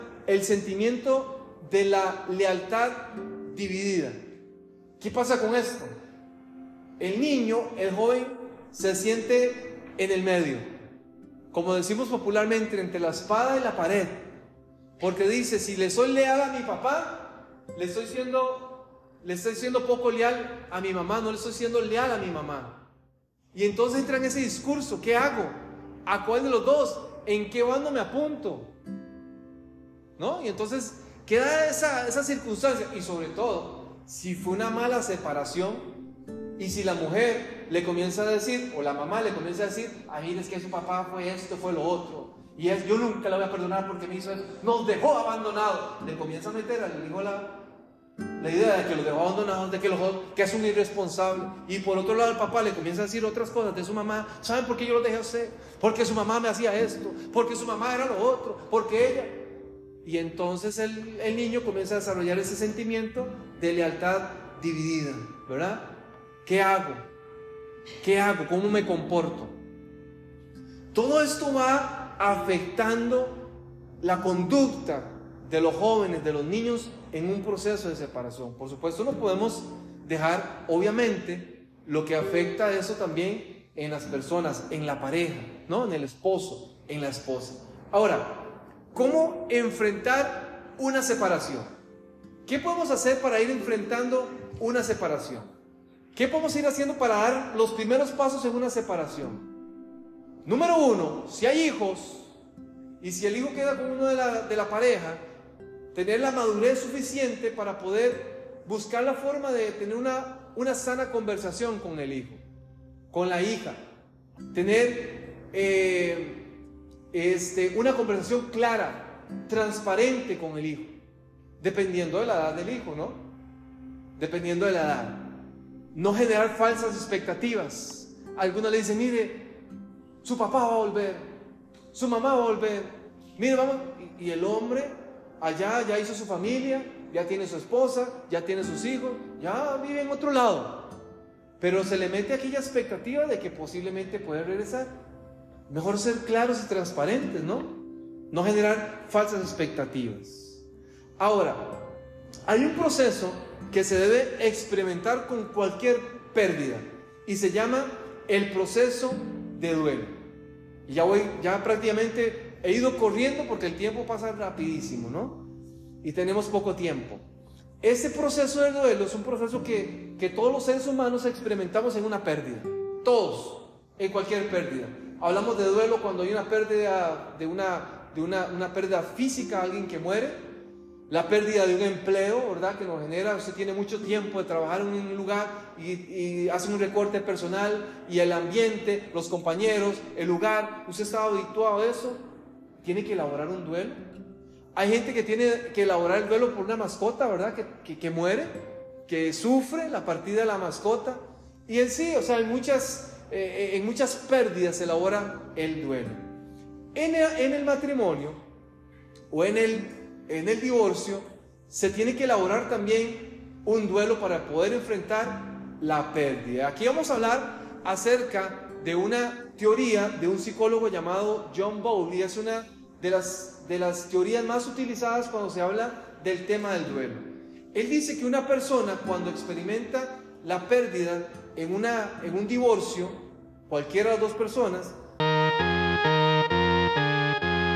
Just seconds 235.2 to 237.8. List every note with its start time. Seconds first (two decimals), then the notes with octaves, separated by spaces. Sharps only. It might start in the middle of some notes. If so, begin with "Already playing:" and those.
Already playing: D#3 A#4
235.59 F2 G#4
236.04 D#3 A#4
236.50 F2 A#4
236.96 D3 G#4
237.42 F2 G#4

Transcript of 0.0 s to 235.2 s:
el sentimiento de la lealtad dividida. ¿Qué pasa con esto? El niño, el joven, se siente en el medio como decimos popularmente, entre la espada y la pared. Porque dice, si le soy leal a mi papá, le estoy siendo, le estoy siendo poco leal a mi mamá, no le estoy siendo leal a mi mamá. Y entonces entra en ese discurso, ¿qué hago? ¿A cuál de los dos? ¿En qué bando me apunto? ¿No? Y entonces queda esa, esa circunstancia. Y sobre todo, si fue una mala separación, y si la mujer le comienza a decir, o la mamá le comienza a decir, a mí es que su papá fue esto, fue lo otro, y es, yo nunca la voy a perdonar porque me hizo nos dejó abandonado, le comienza a meter al hijo la, la idea de que lo dejó abandonado, de que, que es un irresponsable, y por otro lado el papá le comienza a decir otras cosas de su mamá, ¿saben por qué yo lo dejé hacer? Porque su mamá me hacía esto, porque su mamá era lo otro, porque ella... Y entonces el, el niño comienza a desarrollar ese sentimiento de lealtad dividida, ¿verdad? ¿Qué hago? ¿Qué hago? ¿Cómo me comporto? Todo esto va afectando la conducta de los jóvenes, de los niños en un proceso de separación. Por supuesto, no podemos dejar, obviamente, lo que afecta a eso también en las personas, en la pareja, ¿no? En el esposo, en la esposa. Ahora, ¿cómo enfrentar una separación? ¿Qué podemos hacer para ir enfrentando una separación? ¿Qué podemos ir haciendo para dar los primeros pasos en una separación? Número uno, si hay hijos y si el hijo queda con uno de la, pareja, tener la madurez suficiente para poder buscar la forma de tener una, una sana conversación con el hijo, con la hija, tener eh, este, una conversación clara, transparente con el hijo, dependiendo de la edad del hijo, ¿no? Dependiendo de la edad. No generar falsas expectativas. Algunos le dicen, mire, su papá va a volver, su mamá va a volver. Mire, vamos. Y el hombre allá ya hizo su familia, ya tiene su esposa, ya tiene sus hijos, ya vive en otro lado. Pero se le mete aquella expectativa de que posiblemente puede regresar. Mejor ser claros y transparentes, ¿no? No generar falsas expectativas. Ahora, hay un proceso que se debe experimentar con cualquier pérdida y se llama el proceso de duelo. Y ya voy, ya prácticamente he ido corriendo porque el tiempo pasa rapidísimo, ¿no? Y tenemos poco tiempo. Ese proceso de duelo es un proceso que, que todos los seres humanos experimentamos en una pérdida. Todos, en cualquier pérdida. Hablamos de duelo cuando hay una pérdida de una, de una, una pérdida física, alguien que muere, la pérdida de un empleo, ¿verdad? Que nos genera, usted tiene mucho tiempo de trabajar en un lugar y, y, hace un recorte personal y el ambiente, los compañeros, el lugar, usted está habituado a eso, tiene que elaborar un duelo. Hay gente que tiene que elaborar el duelo por una mascota, ¿verdad? Que, que, muere, que sufre la partida de la mascota. Y en sí, o sea, en muchas, eh, en muchas pérdidas se elabora el duelo. En el, en el matrimonio o en el en el divorcio, se tiene que elaborar también un duelo para poder enfrentar la pérdida. Aquí vamos a hablar acerca de una teoría de un psicólogo llamado John Bowley. Es una de las, de las teorías más utilizadas cuando se habla del tema del duelo. Él dice que una persona cuando experimenta la pérdida en, una, en un divorcio, cualquiera de las dos personas,